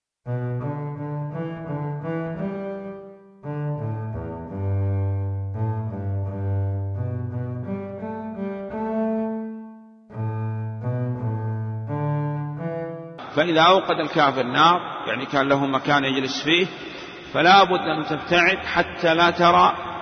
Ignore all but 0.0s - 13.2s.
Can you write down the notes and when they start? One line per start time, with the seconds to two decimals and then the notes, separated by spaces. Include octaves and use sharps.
0.26 B2
0.62 D3
0.97 D3
1.32 E3
1.67 D3
2.02 E3
2.37 G3
3.43 D3
3.78 A2
4.13 E2
4.48 G2
5.54 A2
5.89 G2
6.25 G2
6.95 B2
7.30 B2
7.65 G3
8.00 A3
8.35 G3
8.71 A3
10.11 A2
10.82 B2
11.17 A2
11.87 D3
12.58 E3